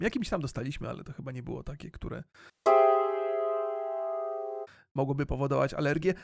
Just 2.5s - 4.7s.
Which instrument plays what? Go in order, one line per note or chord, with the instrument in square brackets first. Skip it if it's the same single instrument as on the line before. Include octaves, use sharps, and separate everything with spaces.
[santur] G4 G#4 C5 E5